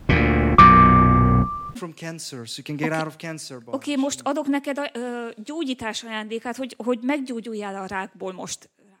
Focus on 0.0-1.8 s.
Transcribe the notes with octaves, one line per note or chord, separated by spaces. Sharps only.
D2 A#2
B1 F#2 A#2 D6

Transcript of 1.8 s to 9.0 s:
from cancer so you can get out of cancer. bondage. okay, most adok neked a uh, gyógyítás ajándékát, hogy, hogy meggyógyuljál a rákból most,